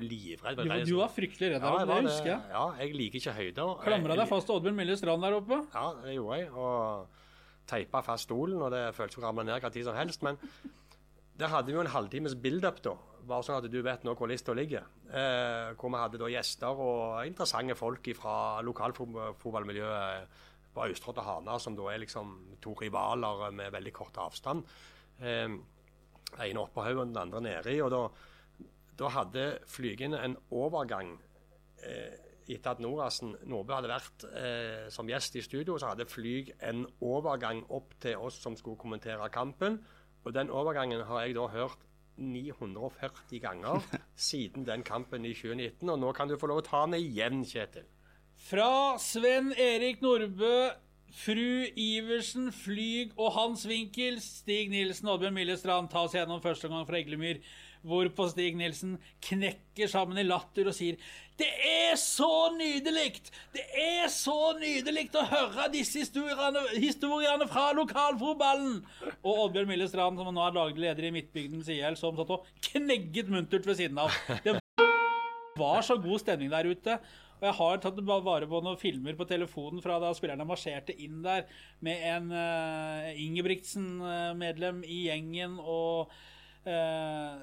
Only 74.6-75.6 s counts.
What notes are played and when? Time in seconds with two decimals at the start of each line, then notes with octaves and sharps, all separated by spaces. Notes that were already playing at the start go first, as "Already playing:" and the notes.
74.78 A#4